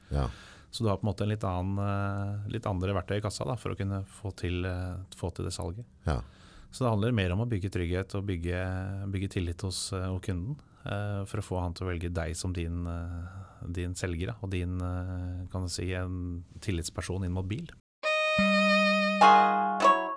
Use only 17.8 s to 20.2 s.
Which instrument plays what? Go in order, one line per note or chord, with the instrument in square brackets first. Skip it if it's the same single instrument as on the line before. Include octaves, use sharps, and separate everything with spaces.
[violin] D#5
[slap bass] G3
[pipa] D#3 F4 F#4 [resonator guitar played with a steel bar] G#4 G#5
[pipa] F#3 E4 C#5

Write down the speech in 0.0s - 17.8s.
Ja. Så du har på en måte en litt, annen, eh, litt andre verktøy i kassa da, for å kunne få til, eh, få til det salget. ja. Så det handler mer om å bygge trygghet og bygge, bygge tillit hos, eh, hos kunden. Eh, For å få han til å velge deg som din, eh, din selger, og din eh, kan du si, en tillitsperson inn mot bil.